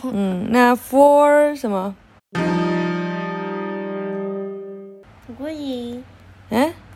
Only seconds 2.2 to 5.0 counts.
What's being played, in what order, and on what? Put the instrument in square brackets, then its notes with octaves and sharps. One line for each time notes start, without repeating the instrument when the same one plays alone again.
[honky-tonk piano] F3 D#4 [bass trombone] G3